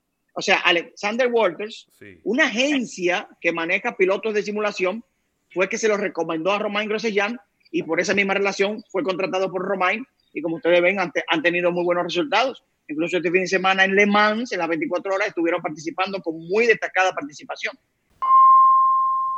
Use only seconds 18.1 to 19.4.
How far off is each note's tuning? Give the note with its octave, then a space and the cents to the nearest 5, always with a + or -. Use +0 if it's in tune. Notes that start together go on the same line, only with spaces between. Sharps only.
C6 +15